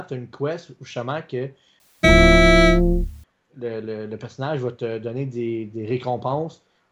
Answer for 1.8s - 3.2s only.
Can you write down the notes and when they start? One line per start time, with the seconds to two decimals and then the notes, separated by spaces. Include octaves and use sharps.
2.04 D1 G1 F3 E4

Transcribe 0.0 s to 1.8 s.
tu as une quest, où justement, que